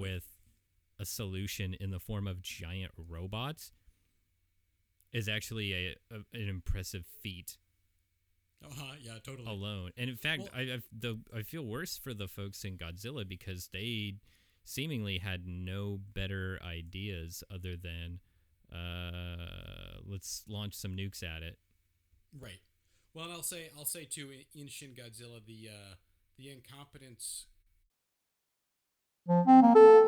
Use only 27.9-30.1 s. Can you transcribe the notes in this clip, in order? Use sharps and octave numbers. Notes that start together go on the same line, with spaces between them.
F3
C4
A#3
A4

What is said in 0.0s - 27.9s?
with a solution in the form of giant robots is actually a, a an impressive feat uh-huh yeah totally alone. And in fact, Well- I I've, the I feel worse for the folks in Godzilla because they seemingly had no better ideas other than uh, let's launch some nukes at it. Right. Well, and I'll say I'll say too in Shin Godzilla the uh, the incompetence